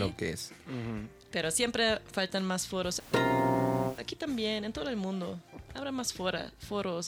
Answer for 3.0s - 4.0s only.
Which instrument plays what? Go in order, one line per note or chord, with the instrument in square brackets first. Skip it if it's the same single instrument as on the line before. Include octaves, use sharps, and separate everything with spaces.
[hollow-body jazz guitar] B1 A#4 [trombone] C3 [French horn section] E3 F#3 C#4 [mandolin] F4 A#5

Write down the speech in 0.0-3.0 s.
lo que es. Pero siempre faltan más foros.